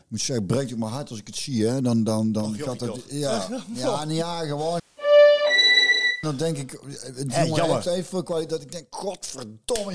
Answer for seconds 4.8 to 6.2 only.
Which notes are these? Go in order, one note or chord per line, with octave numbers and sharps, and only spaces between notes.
D5
B6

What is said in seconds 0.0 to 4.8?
Ik moet zeggen, het breekt ook mijn hart als ik het zie. Hè. Dan, dan, dan Och, gaat het. Ja, ja, ja, gewoon.